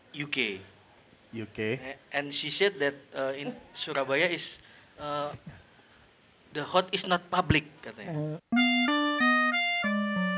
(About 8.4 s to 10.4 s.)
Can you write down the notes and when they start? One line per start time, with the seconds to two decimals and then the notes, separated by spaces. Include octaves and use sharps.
8.52 A#3
8.56 B3 F5
8.88 D4 D5
9.20 B3 D#5
9.53 F5
9.84 G#3 D5
10.16 F#3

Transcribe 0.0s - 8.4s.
UK. UK. Eh, And she said that uh, in Surabaya is uh, the hot is not public katanya.